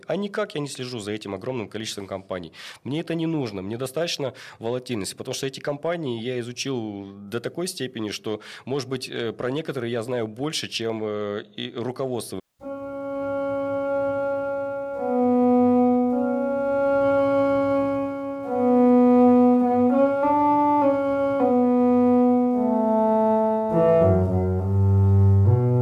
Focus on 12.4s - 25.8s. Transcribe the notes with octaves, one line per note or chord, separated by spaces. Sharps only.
C#4
B3
C#4
B3
B3
C#4
D4
C#4
B3
A3
E3
F#2
F#2
G2
B2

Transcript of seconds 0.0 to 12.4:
А никак я не слежу за этим огромным количеством компаний. Мне это не нужно, мне достаточно волатильности, потому что эти компании я изучил до такой степени, что, может быть, э, про некоторые я знаю больше, чем э, и руководство в